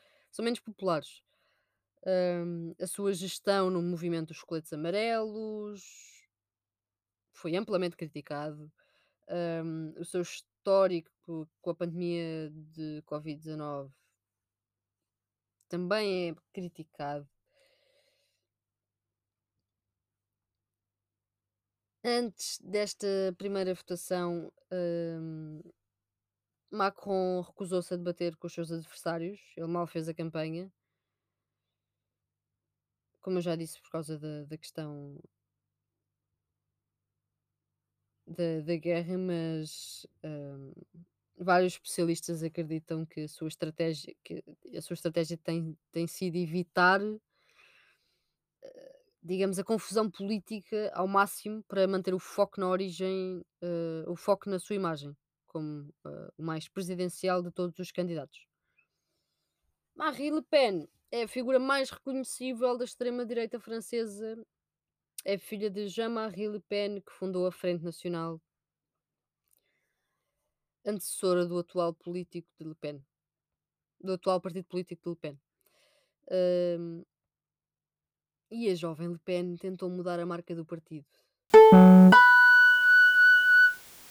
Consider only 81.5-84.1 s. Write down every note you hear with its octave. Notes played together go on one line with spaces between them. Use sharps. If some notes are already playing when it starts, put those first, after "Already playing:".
A4
F#3
B5 F#6